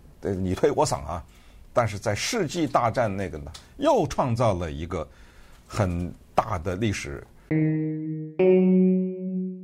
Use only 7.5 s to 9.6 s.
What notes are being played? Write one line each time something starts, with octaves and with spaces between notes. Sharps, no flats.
D#3
F#3